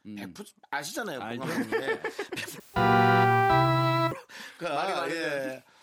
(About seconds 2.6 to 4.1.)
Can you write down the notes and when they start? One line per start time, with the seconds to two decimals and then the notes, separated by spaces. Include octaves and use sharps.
2.76 A#2 F#3 F4 G4 B4
3.50 C3 D#3 E4 B5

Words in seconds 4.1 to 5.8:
많으니까. 말이 많으 예.